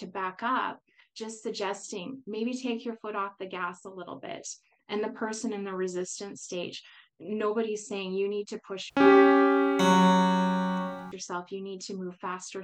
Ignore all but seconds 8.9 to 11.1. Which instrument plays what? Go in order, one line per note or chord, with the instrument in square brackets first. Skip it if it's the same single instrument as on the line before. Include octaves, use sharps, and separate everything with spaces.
[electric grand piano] C#4 G4
[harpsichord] F#3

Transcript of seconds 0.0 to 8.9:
to back up, just suggesting maybe take your foot off the gas a little bit and the person in the resistance stage nobody's saying you need to push